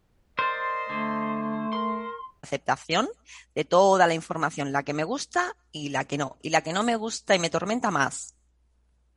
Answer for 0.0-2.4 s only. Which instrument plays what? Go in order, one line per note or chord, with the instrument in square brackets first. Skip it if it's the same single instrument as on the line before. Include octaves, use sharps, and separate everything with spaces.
[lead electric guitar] A#4 D5 [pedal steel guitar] C5 [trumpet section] D#5 C6
[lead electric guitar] D3 [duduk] A3
[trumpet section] A#4 [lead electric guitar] C6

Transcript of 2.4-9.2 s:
aceptación de toda la información, la que me gusta y la que no. Y la que no me gusta y me tormenta más,